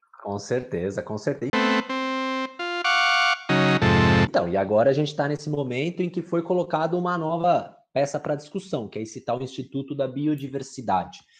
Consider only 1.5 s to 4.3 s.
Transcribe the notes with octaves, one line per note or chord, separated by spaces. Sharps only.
A3 B3 C4
C4
F4
F5 F#5 C#6 D6
C#3 F#3 D#4
F2 G#2 C3 A4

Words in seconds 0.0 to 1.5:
Com certeza, com certeza.